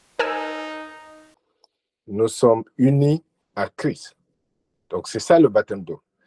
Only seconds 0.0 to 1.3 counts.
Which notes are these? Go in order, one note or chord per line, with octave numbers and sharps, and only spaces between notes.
D#4 A#4 G#5 E6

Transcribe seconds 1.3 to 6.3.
nous sommes unis à Christ. Donc, c'est ça le baptême d'eau.